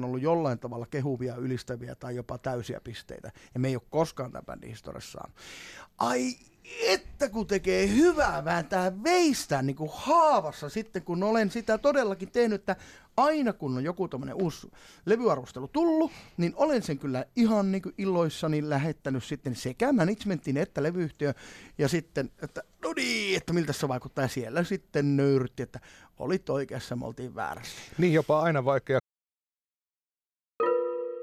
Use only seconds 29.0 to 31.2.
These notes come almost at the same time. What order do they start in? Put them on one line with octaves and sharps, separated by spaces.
A#4 F4 B4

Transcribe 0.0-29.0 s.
on ollut jollain tavalla kehuvia, ylistäviä tai jopa täysiä pisteitä. Ja me ei ole koskaan tämän bändin historiassa Ai että kun tekee hyvää vääntää veistä niin kuin haavassa sitten, kun olen sitä todellakin tehnyt, että aina kun on joku tämmöinen uusi levyarvostelu tullut, niin olen sen kyllä ihan niin kuin iloissani lähettänyt sitten sekä managementin että levyyhtiö ja sitten, että no niin, että miltä se vaikuttaa. Ja siellä sitten nöyrytti, että olit oikeassa, me oltiin väärässä. Niin, jopa aina vaikea